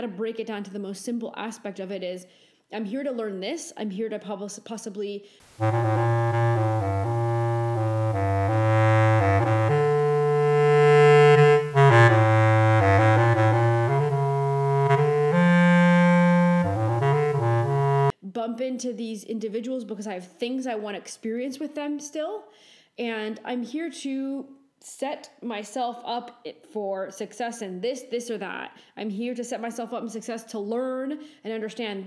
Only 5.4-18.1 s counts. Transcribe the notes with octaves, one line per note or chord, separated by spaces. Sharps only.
A2
A#2
A2
A#2
A#2
A2
G2
A#2
A2
G2
A2
G2
A#2
A2
D3
D3
C#3
A#2
A2
G2
A2
A#2
A2
A#2
C#3
D3
C#3
C#3
D3
F3
G2
A2
A#2
C#3
D3
C#3
A#2
C#3